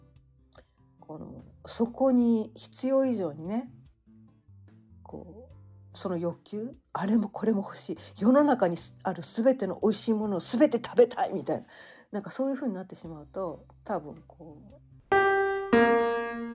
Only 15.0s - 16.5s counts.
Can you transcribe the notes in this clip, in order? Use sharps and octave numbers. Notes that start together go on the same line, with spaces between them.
G4
A#3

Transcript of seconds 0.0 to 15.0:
このそこに必要以上にねこうその欲求あれもこれも欲しい世の中にある全ての美味しいものを全て食べたいみたいななんかそういう風になってしまうと多分こう